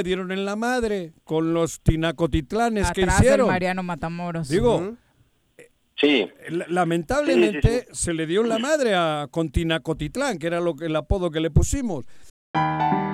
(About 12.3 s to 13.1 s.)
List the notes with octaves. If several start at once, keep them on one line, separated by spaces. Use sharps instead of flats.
D#2 G5 B5
F#5 A5
G3